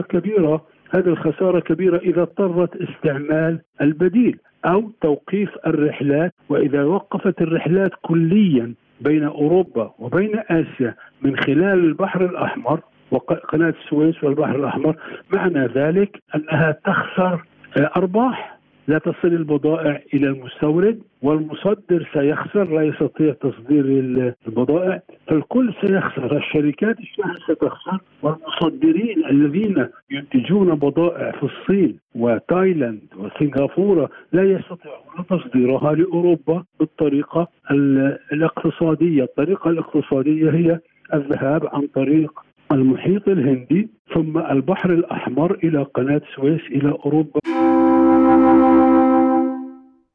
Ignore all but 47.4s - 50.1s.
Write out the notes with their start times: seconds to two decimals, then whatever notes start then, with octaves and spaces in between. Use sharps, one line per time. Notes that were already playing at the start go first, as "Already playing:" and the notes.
47.46 C4 E4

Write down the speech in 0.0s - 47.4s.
كبيرة. هذه الخسارة كبيرة إذا اضطرت استعمال البديل أو توقيف الرحلات. وإذا وقفت الرحلات كليا بين أوروبا وبين آسيا من خلال البحر الأحمر وقناة السويس والبحر الأحمر معنى ذلك أنها تخسر أرباح. لا تصل البضائع إلى المستورد والمصدر سيخسر لا يستطيع تصدير البضائع. فالكل سيخسر الشركات الشحن ستخسر والمصدرين الذين ينتجون بضائع في الصين وتايلاند وسنغافورة لا يستطيعون تصديرها لأوروبا بالطريقة الاقتصادية، الطريقة الاقتصادية هي الذهاب عن طريق المحيط الهندي ثم البحر الأحمر إلى قناة سويس إلى أوروبا